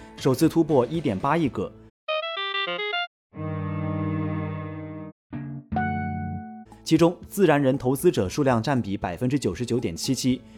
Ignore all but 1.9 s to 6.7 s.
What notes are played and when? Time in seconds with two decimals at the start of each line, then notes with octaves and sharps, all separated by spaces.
2.08 D#5
2.22 E5
2.37 G4
2.54 G4
2.67 F3
2.78 G#4
2.93 F5
3.33 G2 D#3
5.33 C#3 A#3 D4
5.72 F#2 D3 F3 A3 F#5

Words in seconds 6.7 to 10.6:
其中，自然人投资者数量占比百分之九十九点七七，